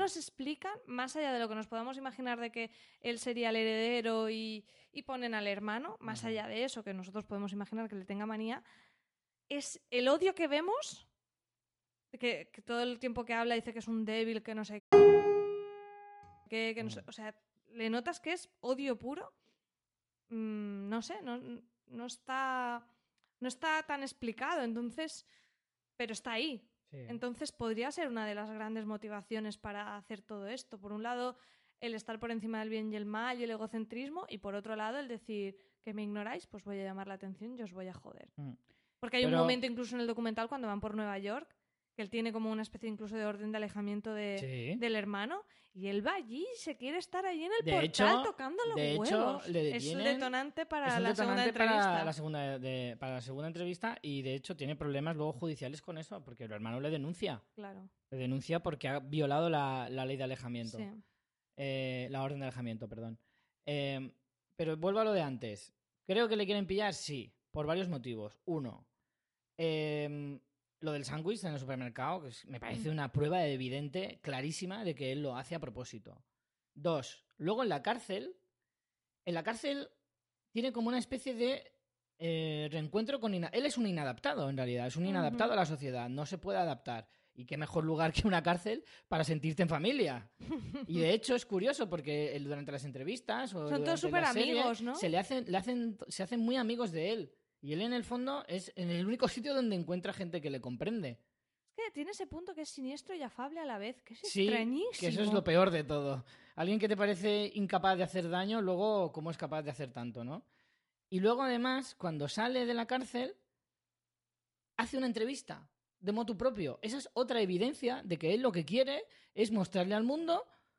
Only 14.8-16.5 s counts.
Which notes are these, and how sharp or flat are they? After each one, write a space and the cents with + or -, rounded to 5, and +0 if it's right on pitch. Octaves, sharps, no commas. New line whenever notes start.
G#4 -30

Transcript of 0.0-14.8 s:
nos explican, más allá de lo que nos podamos imaginar de que él sería el heredero y, y ponen al hermano, más allá de eso, que nosotros podemos imaginar que le tenga manía, es el odio que vemos. Que, que todo el tiempo que habla dice que es un débil, que no sé